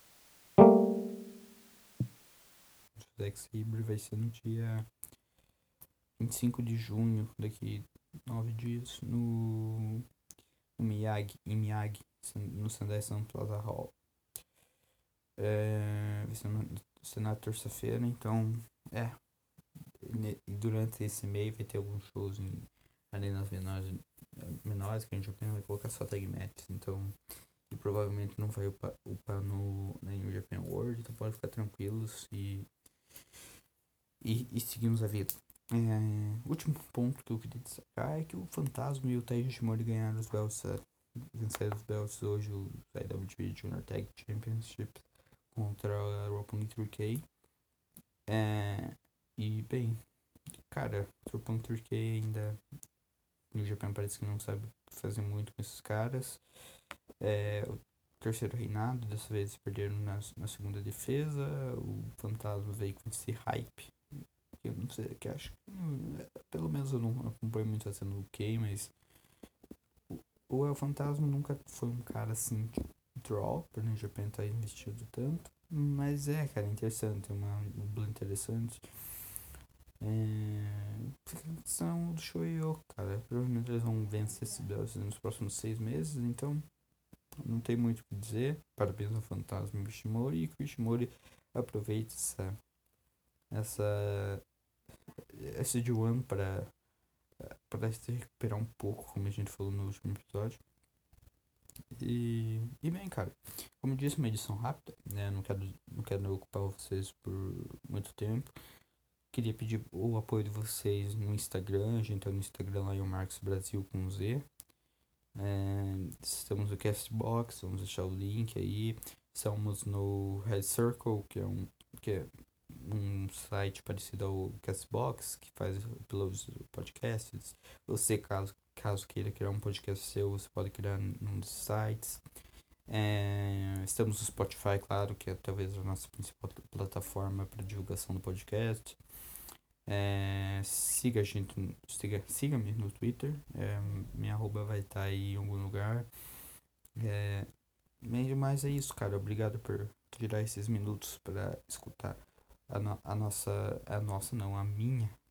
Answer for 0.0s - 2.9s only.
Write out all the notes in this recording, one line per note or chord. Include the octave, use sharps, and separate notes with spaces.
G3 A3 A#3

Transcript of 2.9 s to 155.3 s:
com o Zack Sabre vai ser no dia 25 de junho, daqui nove dias, no, no Miyagi, em Miyagi, no Sendai Sun Plaza Hall. É, vai ser, na terça-feira, então, é. E durante esse mês vai ter alguns shows em arenas menores, menores que a gente vai colocar só tag matches, então e provavelmente não vai upar, upar no, na New Japan World, então pode ficar tranquilos e, e, e seguimos a vida. É, último ponto que eu queria destacar é que o Fantasma e o Taiji Shimori ganharam os belts, é, venceram os belts hoje, o IWGP Junior Tag Championship contra a Roppongi 3K. É, e bem, cara, o Roppongi 3K ainda no Japão parece que não sabe fazer muito com esses caras. É, o terceiro reinado, dessa vez perderam na, na segunda defesa. O Fantasma veio com esse hype eu não sei, que acho que pelo menos eu não acompanho muito a cena do Kay, mas o El Fantasma nunca foi um cara assim de draw, por New Japan tá investido tanto. Mas é, cara, interessante, é uma dupla interessante. É. São do Shoyo, cara. Provavelmente eles vão vencer esse belt nos próximos seis meses, então não tem muito o que dizer. Parabéns ao Fantasma Ishimori e que o Ishimori aproveite essa, essa essa de para para se recuperar um pouco, como a gente falou no último episódio. E, e bem, cara, como disse, uma edição rápida, né? Não quero, não quero ocupar vocês por muito tempo. Queria pedir o apoio de vocês no Instagram, a gente tá no Instagram lá, o Marcos Brasil com Z. É, estamos no Castbox, vamos deixar o link aí. Estamos no Red Circle, que é um que é um site parecido ao Castbox, que faz uploads podcasts. Você, caso, caso queira criar um podcast seu, você pode criar num dos sites. É, estamos no Spotify, claro, que é talvez a nossa principal plataforma para divulgação do podcast. É, siga a gente, siga, siga-me no Twitter, é, minha arroba vai estar tá aí em algum lugar. É, mas é isso, cara. Obrigado por tirar esses minutos para escutar a, no, a nossa. A nossa não, a minha.